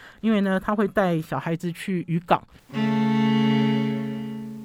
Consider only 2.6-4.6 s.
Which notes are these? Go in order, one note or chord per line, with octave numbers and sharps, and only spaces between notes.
C#3 A3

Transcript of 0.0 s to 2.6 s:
因为呢，他会带小孩子去渔港，